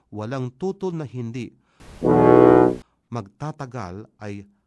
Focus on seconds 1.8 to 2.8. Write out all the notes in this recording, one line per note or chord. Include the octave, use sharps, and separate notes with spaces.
B1 E2 B2